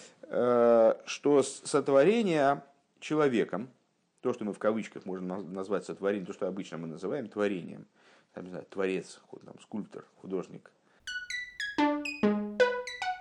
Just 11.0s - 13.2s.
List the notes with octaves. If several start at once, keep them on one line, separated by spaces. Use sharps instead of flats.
F#6
B6
G#6
D4
D#7
G#3
B4
B6
F#5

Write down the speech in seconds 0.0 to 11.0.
что сотворение человеком, то, что мы в кавычках можем назвать сотворением, то, что обычно мы называем творением, там, не знаю, творец, там, скульптор, художник,